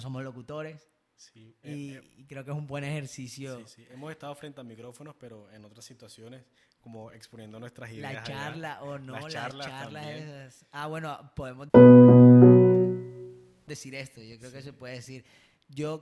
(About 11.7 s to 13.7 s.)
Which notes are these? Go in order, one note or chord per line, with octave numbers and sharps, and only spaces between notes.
B2 B4
B2
F#3